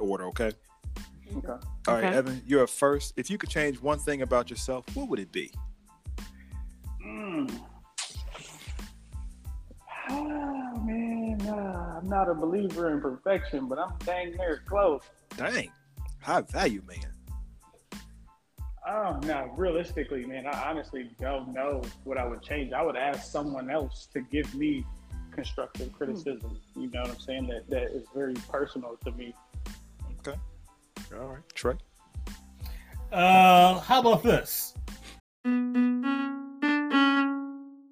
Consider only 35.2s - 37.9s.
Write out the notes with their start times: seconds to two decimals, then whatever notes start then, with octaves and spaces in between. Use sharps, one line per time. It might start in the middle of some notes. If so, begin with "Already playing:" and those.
35.45 B3
35.75 B3
36.03 C#4
36.62 D4
36.91 C#4